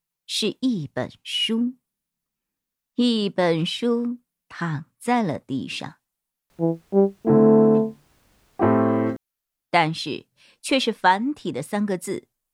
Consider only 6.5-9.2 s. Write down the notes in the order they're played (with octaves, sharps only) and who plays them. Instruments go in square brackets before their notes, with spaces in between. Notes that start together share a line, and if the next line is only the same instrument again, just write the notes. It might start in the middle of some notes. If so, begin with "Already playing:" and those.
[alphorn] E3
G3
[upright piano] D3 C4 E4 [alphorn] A3
[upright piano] A2 A3 C4 E4 G4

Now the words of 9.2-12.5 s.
但是却是繁体的三个字